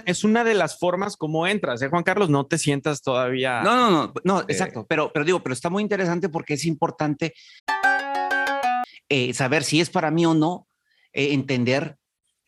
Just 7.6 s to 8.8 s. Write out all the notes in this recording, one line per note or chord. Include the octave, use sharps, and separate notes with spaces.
G4 A5
C#4 G5
C#4
F#4
C#4 G5
C#4
B3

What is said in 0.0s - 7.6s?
es una de las formas como entras, ¿eh, Juan Carlos? No te sientas todavía. No, no, no, no, exacto. Pero, pero digo, pero está muy interesante porque es importante